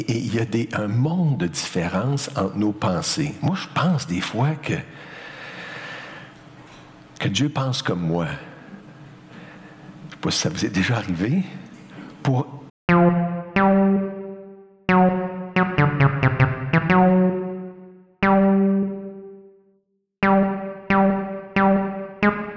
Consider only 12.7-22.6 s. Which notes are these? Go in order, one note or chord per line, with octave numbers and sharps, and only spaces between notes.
F3
G3
F#3
F#3
D3
C#3
C3
C3
E3
F#3
G3
G3
G3
G3
G#3